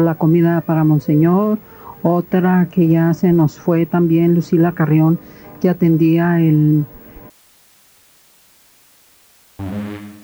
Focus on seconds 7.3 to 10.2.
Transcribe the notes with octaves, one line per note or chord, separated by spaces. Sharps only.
G2
F#2
G#2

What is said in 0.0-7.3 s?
la comida para Monseñor, otra que ya se nos fue también, Lucila Carrión, que atendía el,